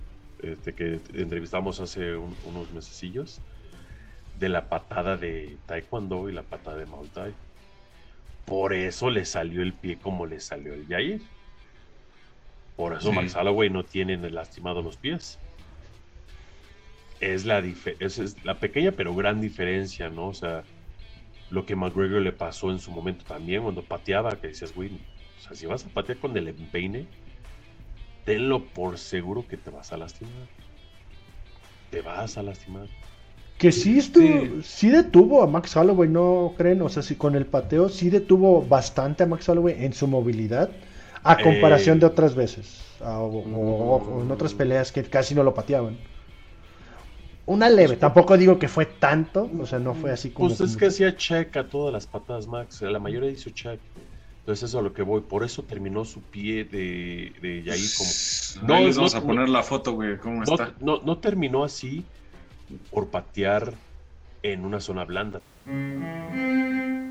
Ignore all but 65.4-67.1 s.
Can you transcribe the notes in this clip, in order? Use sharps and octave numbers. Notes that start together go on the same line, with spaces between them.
C#3
E3
C4